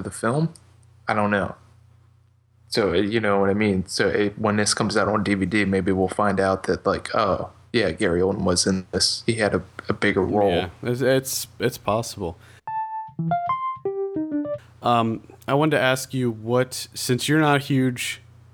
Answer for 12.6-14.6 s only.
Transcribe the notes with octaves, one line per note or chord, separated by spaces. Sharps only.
A5
E3
F5
C6
G4
D#4
D4
D5